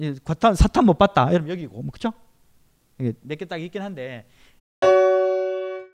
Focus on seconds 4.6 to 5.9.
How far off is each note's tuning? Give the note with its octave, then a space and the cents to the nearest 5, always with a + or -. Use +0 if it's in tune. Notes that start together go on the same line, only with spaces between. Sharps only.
F#4 +15 C#5 +35